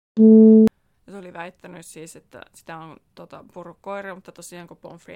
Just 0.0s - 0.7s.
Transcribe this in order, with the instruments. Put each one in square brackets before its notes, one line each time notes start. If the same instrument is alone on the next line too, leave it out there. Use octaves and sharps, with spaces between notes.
[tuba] A3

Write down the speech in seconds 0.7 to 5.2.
Ja se oli väittänyt siis, että sitä on tota, purrut koira, mutta tosiaan kun Pomfrey